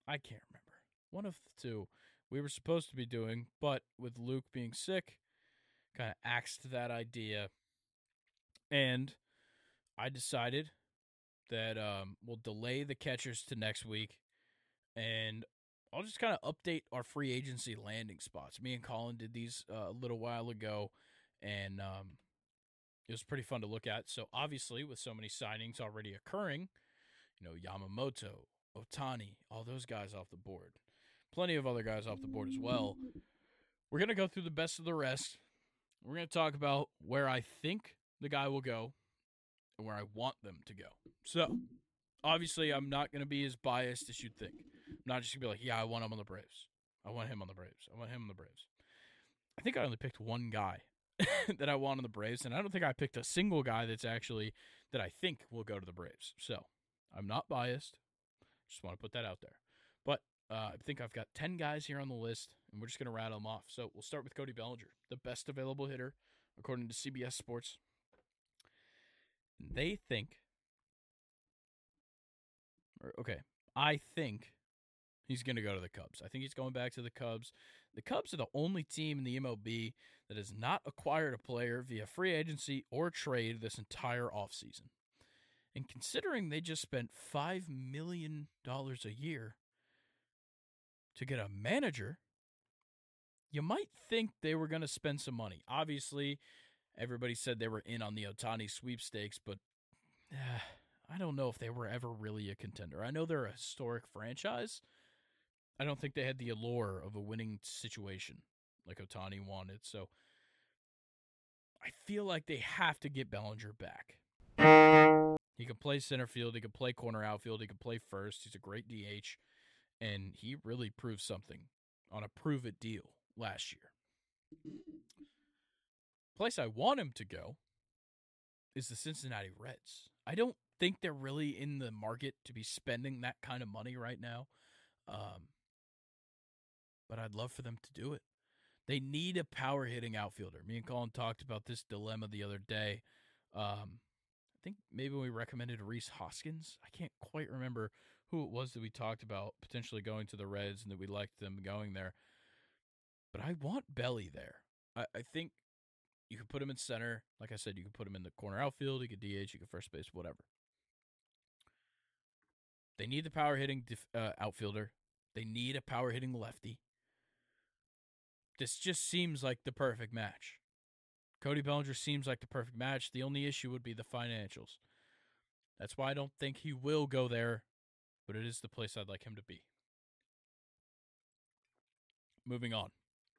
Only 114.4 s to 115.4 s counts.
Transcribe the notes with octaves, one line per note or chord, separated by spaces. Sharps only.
D#3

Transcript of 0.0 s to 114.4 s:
I can't remember. One of the two we were supposed to be doing, but with Luke being sick, kind of axed that idea. And I decided that um, we'll delay the catchers to next week and I'll just kind of update our free agency landing spots. Me and Colin did these uh, a little while ago, and um, it was pretty fun to look at. So, obviously, with so many signings already occurring, you know, Yamamoto, Ohtani, all those guys off the board plenty of other guys off the board as well. We're going to go through the best of the rest. We're going to talk about where I think the guy will go and where I want them to go. So, obviously, I'm not going to be as biased as you'd think. I'm not just going to be like, yeah, I want him on the Braves. I want him on the Braves. I want him on the Braves. I think I only picked one guy that I want on the Braves, and I don't think I picked a single guy that's actually that I think will go to the Braves. So I'm not biased. Just want to put that out there. But uh, I think I've got 10 guys here on the list, and we're just going to rattle them off. So we'll start with Cody Bellinger, the best available hitter, according to CBS Sports. They think, or, okay, I think he's going to go to the Cubs. I think he's going back to the Cubs. The Cubs are the only team in the MLB that has not acquired a player via free agency or trade this entire offseason. And considering they just spent $5 million a year to get a manager, you might think they were going to spend some money. Obviously, everybody said they were in on the Ohtani sweepstakes, but uh, I don't know if they were ever really a contender. I know they're a historic franchise. I don't think they had the allure of a winning situation like Ohtani wanted. So I feel like they have to get Bellinger back.